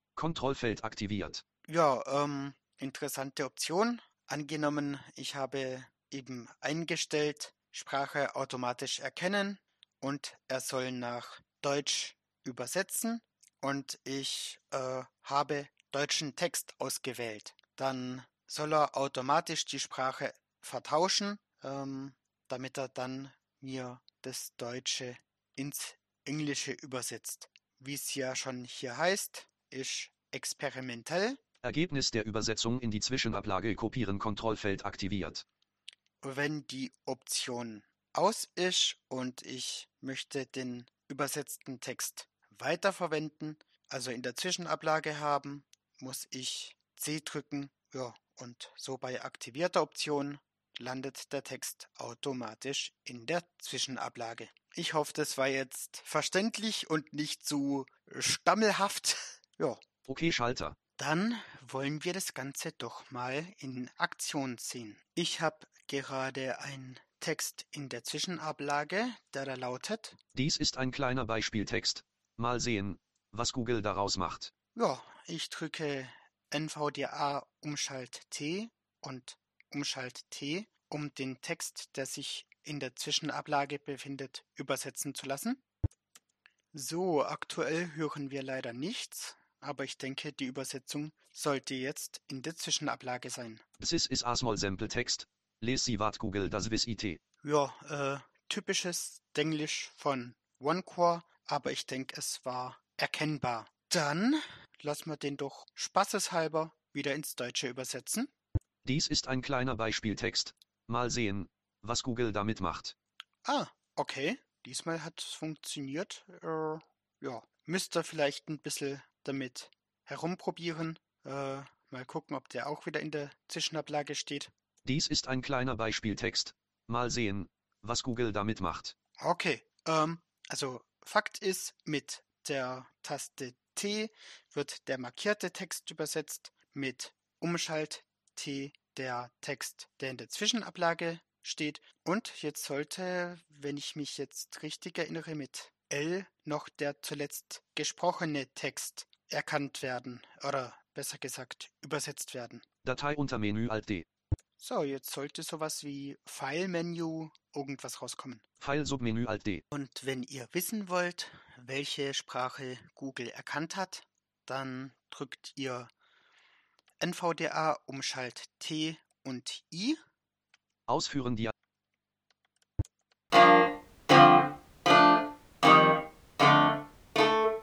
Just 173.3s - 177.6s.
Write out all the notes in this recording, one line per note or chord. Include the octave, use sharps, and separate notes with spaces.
G2 F3 A#3 D4
G2 D3 F3 C4
F3 A3 D4
F2 D#3 G3
F2 D3 A3
A3 D#4 A4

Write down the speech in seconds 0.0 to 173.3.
Kontrollfeld aktiviert. Ja, ähm, interessante Option. Angenommen, ich habe eben eingestellt, Sprache automatisch erkennen und er soll nach Deutsch übersetzen und ich äh, habe deutschen Text ausgewählt. Dann soll er automatisch die Sprache vertauschen, ähm, damit er dann mir das Deutsche ins Englische übersetzt. wie es ja schon hier heißt, ist experimentell. Ergebnis der Übersetzung in die Zwischenablage kopieren Kontrollfeld aktiviert. Wenn die Option aus ist und ich möchte den übersetzten Text weiterverwenden, also in der Zwischenablage haben, muss ich C drücken. Ja, und so bei aktivierter Option landet der Text automatisch in der Zwischenablage. Ich hoffe, das war jetzt verständlich und nicht zu stammelhaft. Ja. Okay, Schalter. Dann wollen wir das Ganze doch mal in Aktion sehen. Ich habe gerade einen Text in der Zwischenablage, der da lautet. Dies ist ein kleiner Beispieltext. Mal sehen, was Google daraus macht. Ja, ich drücke NVDA Umschalt T und Umschalt T, um den Text, der sich in der Zwischenablage befindet, übersetzen zu lassen. So, aktuell hören wir leider nichts, aber ich denke, die Übersetzung sollte jetzt in der Zwischenablage sein. This is a small sample text. Les sie wat Google das wis it. Ja, äh, typisches Denglisch von OneCore, aber ich denke, es war erkennbar. Dann lassen wir den doch spaßeshalber wieder ins Deutsche übersetzen. Dies ist ein kleiner Beispieltext. Mal sehen, was Google damit macht. Ah, okay. Diesmal hat es funktioniert. Äh, ja, müsst ihr vielleicht ein bisschen damit herumprobieren. Äh, mal gucken, ob der auch wieder in der Zwischenablage steht. Dies ist ein kleiner Beispieltext. Mal sehen, was Google damit macht. Okay, ähm, also Fakt ist, mit der Taste T wird der markierte Text übersetzt, mit Umschalt T der Text, der in der Zwischenablage steht. Und jetzt sollte, wenn ich mich jetzt richtig erinnere, mit L noch der zuletzt gesprochene Text erkannt werden oder besser gesagt übersetzt werden. Datei unter Menü Alt D. So, jetzt sollte sowas wie File-Menü irgendwas rauskommen. File Submenü Alt D. Und wenn ihr wissen wollt, welche Sprache Google erkannt hat, dann drückt ihr NVDA Umschalt T und I. Ausführen die